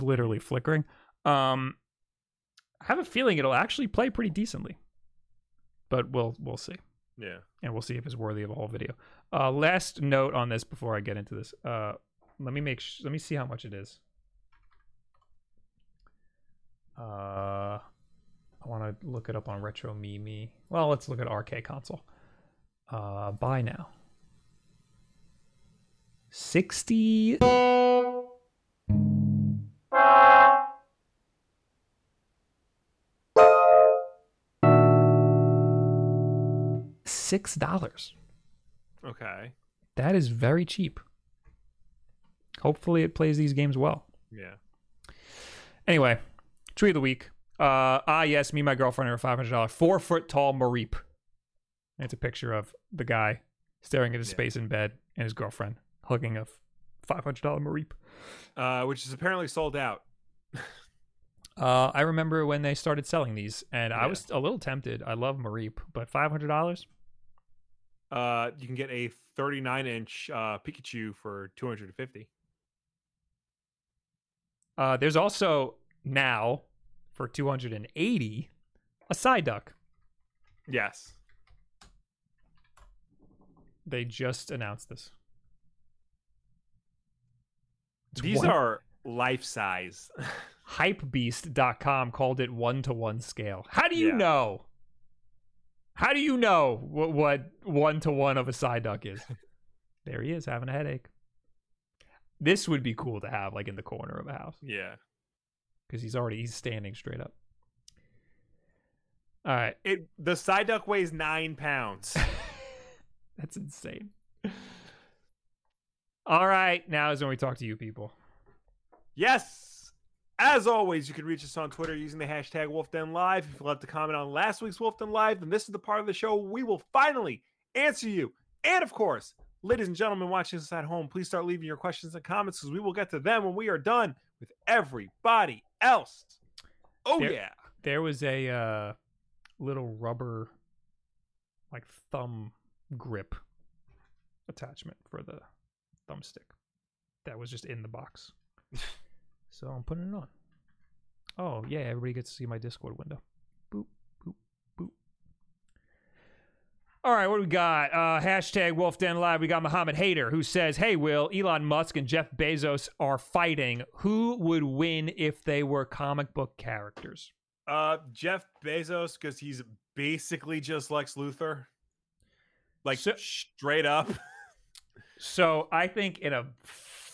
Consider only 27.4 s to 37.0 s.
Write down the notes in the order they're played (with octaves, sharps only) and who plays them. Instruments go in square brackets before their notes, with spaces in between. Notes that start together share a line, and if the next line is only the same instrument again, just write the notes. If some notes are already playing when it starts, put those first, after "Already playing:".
[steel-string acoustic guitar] B3
[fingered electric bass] G#2 D3
[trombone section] C4 C#4 E4 C5
[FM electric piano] A4 C5 D#5 F5 D#6
[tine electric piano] A#2 D#3 D4 F#4 E5 E6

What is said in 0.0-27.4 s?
literally flickering. Um, I have a feeling it'll actually play pretty decently, but we'll we'll see. yeah. and we'll see if it's worthy of a whole video. Uh, last note on this before I get into this. Uh, let me make sh- let me see how much it is. Uh, I want to look it up on Retro Mimi. Well, let's look at RK console. Uh, buy now. Sixty